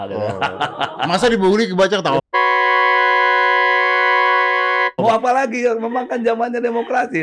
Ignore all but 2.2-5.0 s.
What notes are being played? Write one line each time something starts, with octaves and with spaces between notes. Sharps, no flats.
F#4 B4 C#5 B5 C6